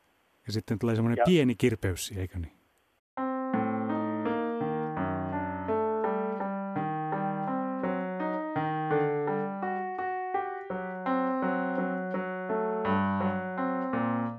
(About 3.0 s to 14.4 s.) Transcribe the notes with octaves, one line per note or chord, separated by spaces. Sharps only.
C4
A2
D#4
A#3
D#3
F#2
D4
A3
G3
G3
D#3
G3
C4
F#3
D#4
D#3
D3
G3
F#4
F#4
G4
F#3
C4
F#3
F#3
F#3
A3
G2
F#3
C4
A#2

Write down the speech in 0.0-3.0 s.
Ja sitten tulee semmoinen ja, pieni kirpeys, eikö niin?